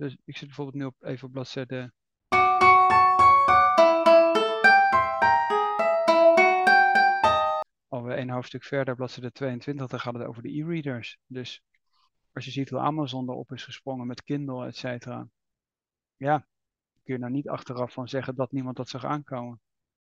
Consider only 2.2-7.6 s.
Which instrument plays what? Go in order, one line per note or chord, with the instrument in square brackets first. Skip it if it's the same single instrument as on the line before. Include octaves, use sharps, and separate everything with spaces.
[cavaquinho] F#4 [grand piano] D6
[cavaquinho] F#4 [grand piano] C#6
[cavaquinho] A5 [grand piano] C#6
[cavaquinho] C#5 [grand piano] C#6
[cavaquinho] F#5 [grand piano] D6
[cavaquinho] E4
E4
A4
G5
[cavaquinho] E5 [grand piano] C6
[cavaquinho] G5 [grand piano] A#5
[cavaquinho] G#4
E5
E4
F#4
G5
G5
[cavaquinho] D#5 [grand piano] A5